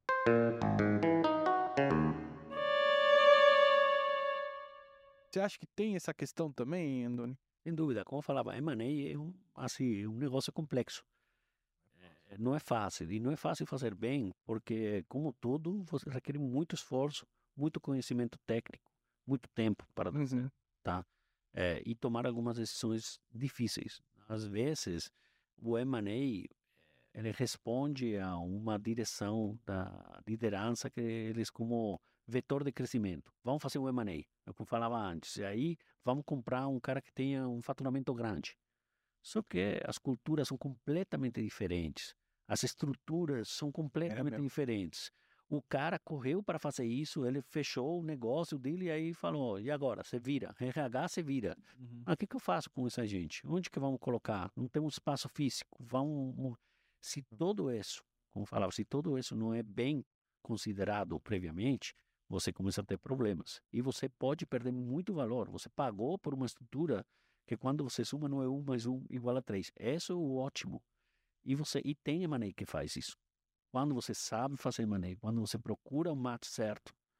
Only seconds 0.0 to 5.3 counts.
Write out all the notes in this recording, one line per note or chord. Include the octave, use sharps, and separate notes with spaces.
C5
A#2
G#1
G#2
E3
D#4
F#4
C#3
D#2
C#5 D5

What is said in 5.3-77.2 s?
Você acha que tem essa questão também, Andoni? sem dúvida, como eu falava, M&A é um, assim, um negócio complexo. É, não é fácil, e não é fácil fazer bem, porque, como tudo, você requer muito esforço, muito conhecimento técnico, muito tempo para Uhum. é, e tomar algumas decisões difíceis. Às vezes, o M&A ele responde a uma direção da liderança que eles como vetor de crescimento. Vamos fazer um M&A, é o que eu falava antes. E aí vamos comprar um cara que tenha um faturamento grande. Só que as culturas são completamente diferentes. As estruturas são completamente mesmo. diferentes. O cara correu para fazer isso, ele fechou o negócio dele e aí falou, e agora? Você vira, RH você vira. Uhum. Ah, o que, que eu faço com essa gente? Onde que vamos colocar? Não tem um espaço físico. Vamos, se todo isso, como falava, se todo isso não é bem considerado previamente, você começa a ter problemas. E você pode perder muito valor. Você pagou por uma estrutura que quando você suma não é um mais um igual a três. Isso é o ótimo. E você e tem maneira que faz isso. Quando você sabe fazer maneira, quando você procura o match certo,